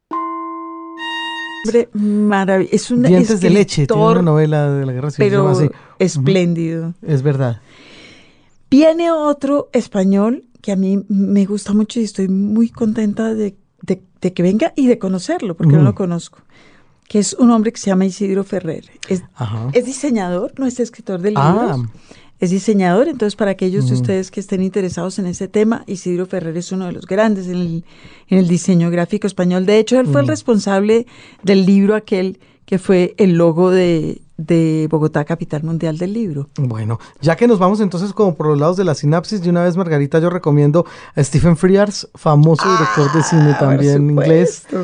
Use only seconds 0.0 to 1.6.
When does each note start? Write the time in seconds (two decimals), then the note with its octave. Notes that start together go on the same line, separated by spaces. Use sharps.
0.11 E4 C6
0.99 A#5